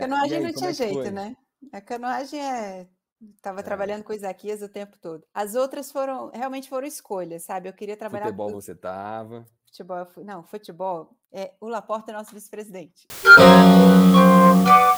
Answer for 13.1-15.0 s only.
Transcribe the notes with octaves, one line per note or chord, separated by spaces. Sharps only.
G4 A#4 F6 G6
F#2 F3 F#3 G4 C5 C#5 A#5
B4
G4 C5 C6 C#6
B4 D5 F#5 D6 D#6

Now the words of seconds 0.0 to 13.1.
Canoagem aí, não tinha é jeito, foi? né? A canoagem é Estava é. trabalhando com Isaquias o tempo todo. As outras foram, realmente foram escolhas, sabe? Eu queria trabalhar. Futebol você tava. Futebol, não, futebol. É, o Laporta é nosso vice-presidente.